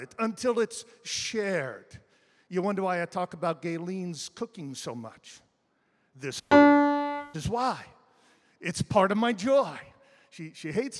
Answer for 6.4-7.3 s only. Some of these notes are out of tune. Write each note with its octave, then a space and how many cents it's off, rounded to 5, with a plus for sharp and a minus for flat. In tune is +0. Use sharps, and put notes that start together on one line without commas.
D4 -30